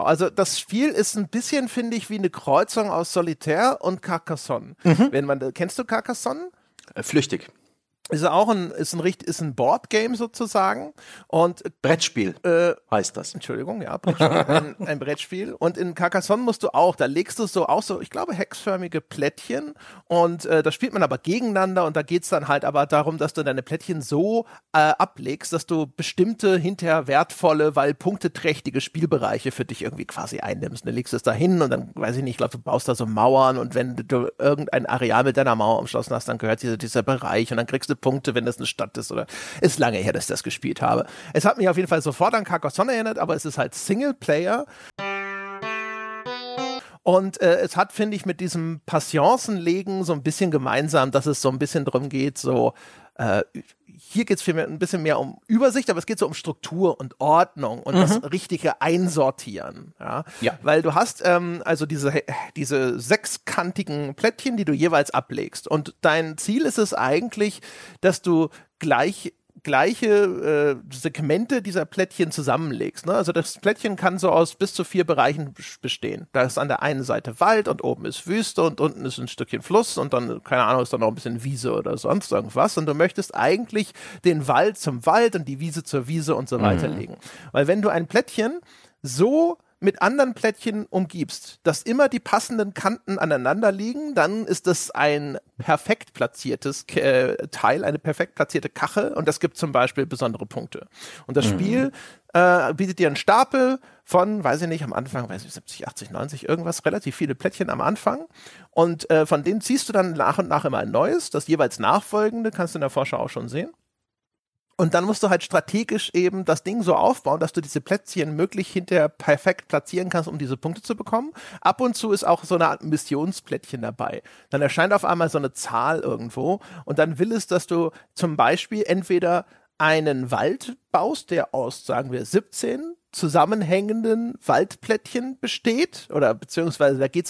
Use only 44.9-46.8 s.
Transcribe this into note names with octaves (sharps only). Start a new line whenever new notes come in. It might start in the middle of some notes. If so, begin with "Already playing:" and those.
G3
A3
B3
C4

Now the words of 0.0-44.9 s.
Also das Spiel ist ein bisschen, finde ich, wie eine Kreuzung aus Solitär und Carcassonne. Mhm. Wenn man, kennst du Carcassonne? Äh, flüchtig. Ist auch ein ist ein richtig ist ein Boardgame sozusagen und Brettspiel äh, heißt das. Entschuldigung, ja, ein, ein, Brettspiel und in Carcassonne musst du auch, da legst du so auch so, ich glaube hexförmige Plättchen und äh, da spielt man aber gegeneinander und da geht's dann halt aber darum, dass du deine Plättchen so äh, ablegst, dass du bestimmte hinterher wertvolle, weil punkteträchtige Spielbereiche für dich irgendwie quasi einnimmst. Du legst es da hin und dann weiß ich nicht, ich glaube, du baust da so Mauern und wenn du irgendein Areal mit deiner Mauer umschlossen hast, dann gehört dieser, dieser Bereich und dann kriegst du Punkte, wenn das eine Stadt ist oder ist lange her, dass ich das gespielt habe. Es hat mich auf jeden Fall sofort an Carcassonne erinnert, aber es ist halt Singleplayer